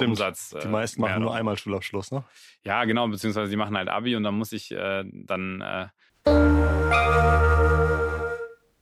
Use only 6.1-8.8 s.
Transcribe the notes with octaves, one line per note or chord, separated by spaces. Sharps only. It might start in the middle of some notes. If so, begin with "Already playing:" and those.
D#2 D4 A#4
F5 D6 D#6